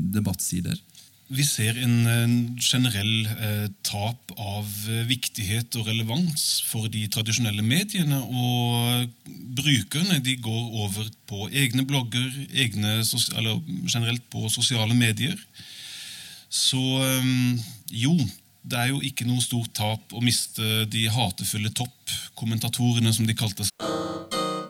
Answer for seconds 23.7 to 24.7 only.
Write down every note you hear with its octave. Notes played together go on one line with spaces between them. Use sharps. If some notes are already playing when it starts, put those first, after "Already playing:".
F#2 A2 D#3 C4
D#3 F#3 C5 D#5 C6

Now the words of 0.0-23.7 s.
debattsider. Vi ser en, en generell eh, tap av eh, viktighet og relevans for de tradisjonelle mediene. Og brukerne de går over på egne blogger, egne, eller generelt på sosiale medier. Så eh, jo, det er jo ikke noe stort tap å miste de hatefulle toppkommentatorene, som de kalte